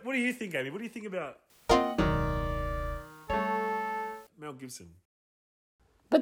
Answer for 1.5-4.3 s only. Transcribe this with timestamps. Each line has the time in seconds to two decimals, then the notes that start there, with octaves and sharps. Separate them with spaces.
1.69 A#3 C4 E4 F4 A#4 D#5 F#5 G5
1.98 E1 C#2 D#3 F#3 D5
3.30 G3 A3 A4 C#5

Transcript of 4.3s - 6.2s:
Mel Gibson? But